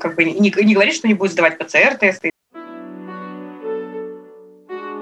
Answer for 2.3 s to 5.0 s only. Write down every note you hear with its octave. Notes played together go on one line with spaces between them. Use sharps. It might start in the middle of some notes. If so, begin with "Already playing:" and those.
F#3 B3 D4 E4
F#4
A4
G#3 D4 F#4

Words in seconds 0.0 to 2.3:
как бы, не, не говорит, что не будет сдавать ПЦР-тесты